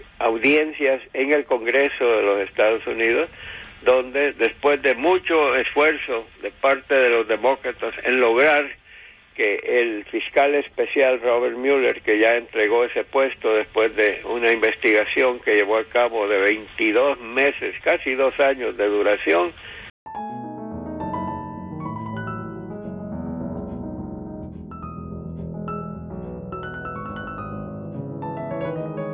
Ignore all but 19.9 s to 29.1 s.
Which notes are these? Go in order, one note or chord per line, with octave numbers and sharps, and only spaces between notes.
A5
A3 G#5
B2
D#4
A3
E2
D#4
F#1 A5
F#1 B5
F#1 A5
F#1
F#1
D#3
C#6
A2 B5
B5
A2
B5
A1 F#6
F#3 E6
A1
F#3
G#3
F#1
G#3
E2
E2
F#1
C#2
B2
D#4
C#2
D#4
D#4
E1
E1
E1 E6
E1 D#6
E1
E1
E1
E1
G#3
G#3 E6
G#3
E1
B1
B3
B1
F#3 E6
F#6
B3
F#6
B3 E6
G#1 C#6
E6
G#1
F#6
G#1 E6
G#1 D#6
G#1
G#1
E3
C#3
E3
E3 A5
B3 E5
E3 C#5
C#5
D#3 B4
D#5
G#3
D#5
G#3 C#5